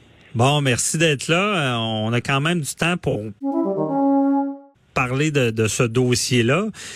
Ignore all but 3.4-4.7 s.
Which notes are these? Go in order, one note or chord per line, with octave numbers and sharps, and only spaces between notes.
C#4
E4
G3
D#3
C#4